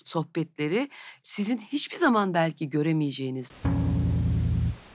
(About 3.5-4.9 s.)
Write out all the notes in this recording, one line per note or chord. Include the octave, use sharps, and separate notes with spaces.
A#1 E2 G2 C#4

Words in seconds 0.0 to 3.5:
sohbetleri sizin hiçbir zaman belki göremeyeceğiniz,